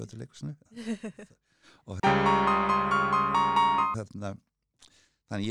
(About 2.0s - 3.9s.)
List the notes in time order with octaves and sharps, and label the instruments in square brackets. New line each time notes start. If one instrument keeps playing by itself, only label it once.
[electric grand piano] C#2 C#3 G3 G5 A#5
A#5 C#6
C6 D#6
C6 D#6
C#6 F6
C6 D#6
A#5 C#6
A#5 C#6
C6 D#6